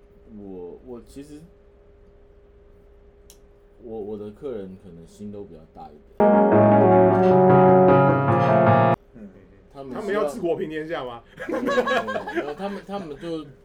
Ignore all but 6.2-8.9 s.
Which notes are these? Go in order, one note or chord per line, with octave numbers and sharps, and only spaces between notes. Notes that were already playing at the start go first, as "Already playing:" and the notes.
Already playing: F#3 G#3 A#3
C#4
A2 G#3
C#4
F#3
C#4
F#3 G3
C#3
C#3
C#3
C#3
C#3
A#2 F3
A3
A#2